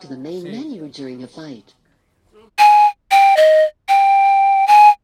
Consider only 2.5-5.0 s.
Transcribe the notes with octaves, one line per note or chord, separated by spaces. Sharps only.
G#5
G5
D#5
G5
G#5